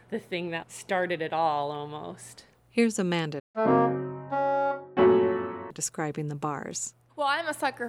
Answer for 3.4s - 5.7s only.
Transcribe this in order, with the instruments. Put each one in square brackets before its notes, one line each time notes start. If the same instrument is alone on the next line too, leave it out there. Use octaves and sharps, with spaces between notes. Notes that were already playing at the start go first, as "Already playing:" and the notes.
[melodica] A3
[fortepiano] C#3 F#3 C4 D#4 [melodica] A#3
[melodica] C#4
[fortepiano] A#2 F#3 A3 C#4 F#4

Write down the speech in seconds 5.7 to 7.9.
describing the bars. Well, I'm a sucker